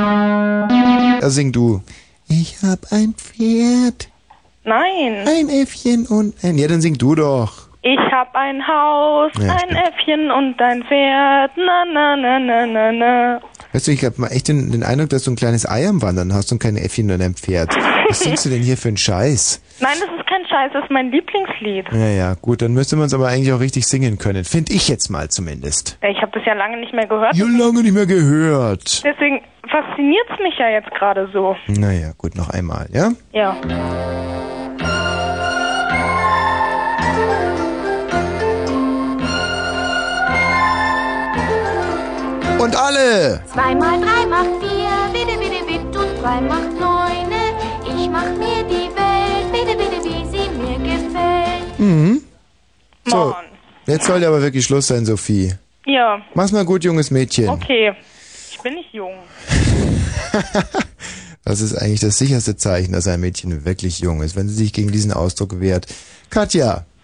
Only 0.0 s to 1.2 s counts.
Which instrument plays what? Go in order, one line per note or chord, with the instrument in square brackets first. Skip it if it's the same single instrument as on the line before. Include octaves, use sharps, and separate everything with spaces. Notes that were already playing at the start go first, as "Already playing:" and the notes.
Already playing: [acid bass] G#3
B3
B3
B3